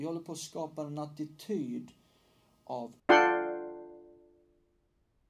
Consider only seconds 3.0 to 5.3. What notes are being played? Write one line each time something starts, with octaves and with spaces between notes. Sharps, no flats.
D4 F4 A4 F#5 G5 C6